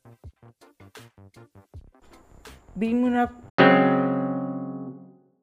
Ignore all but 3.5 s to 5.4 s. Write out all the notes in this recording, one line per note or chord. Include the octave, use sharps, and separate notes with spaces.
C#3 F#3 G#3 C4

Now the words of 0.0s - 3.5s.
Dime